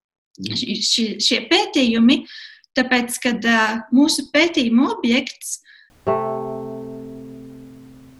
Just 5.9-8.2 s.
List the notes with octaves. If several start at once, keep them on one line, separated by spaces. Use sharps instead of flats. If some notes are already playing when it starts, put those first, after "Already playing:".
C3 A3